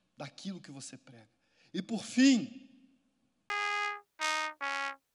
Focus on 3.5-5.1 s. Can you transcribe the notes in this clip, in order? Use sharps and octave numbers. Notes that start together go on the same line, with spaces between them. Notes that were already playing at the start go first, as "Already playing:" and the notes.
Already playing: G#4
D#4
C#4